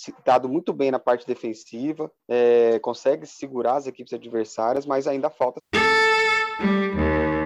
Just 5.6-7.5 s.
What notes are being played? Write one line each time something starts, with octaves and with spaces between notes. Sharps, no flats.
A4
G3
D#2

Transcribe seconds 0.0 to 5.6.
dado muito bem na parte defensiva, é, consegue segurar as equipes adversárias, mas ainda falta